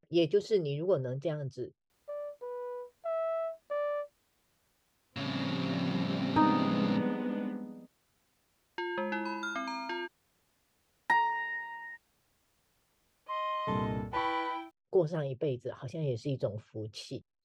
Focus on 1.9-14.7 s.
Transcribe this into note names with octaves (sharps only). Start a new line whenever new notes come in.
D5
B4
E5
D5
A2 C#3 F3 G3 C4
G#3 B3 D4 D#4
F4
G#3
E4
B5
F6
C4
A#5
F4
A#5
D#5 C6
C2 G2 A#2 A4
E4 B4 G5 A5 B5 C#6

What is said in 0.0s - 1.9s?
也就是你如果能这样子。